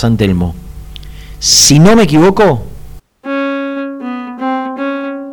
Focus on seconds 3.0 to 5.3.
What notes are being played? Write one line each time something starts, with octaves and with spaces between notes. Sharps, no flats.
C#4
B3
C4
C#4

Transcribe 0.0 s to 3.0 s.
San Telmo? Si no me equivoco,